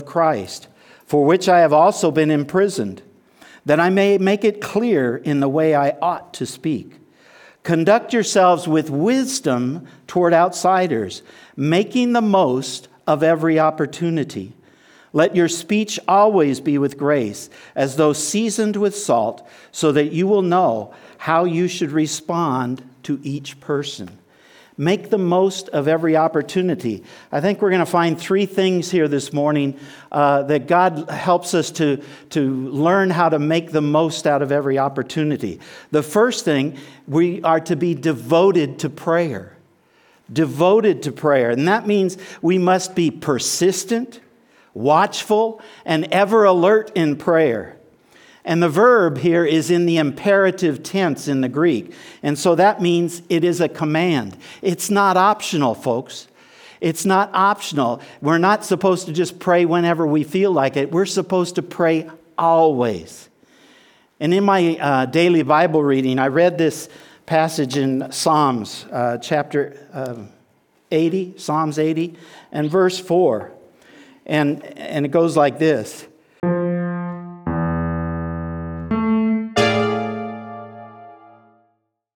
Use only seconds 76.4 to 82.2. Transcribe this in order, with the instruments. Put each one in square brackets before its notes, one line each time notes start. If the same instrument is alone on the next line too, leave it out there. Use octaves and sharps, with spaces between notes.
[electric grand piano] F3
E2
A3
[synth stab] A2 G#4 D5 F5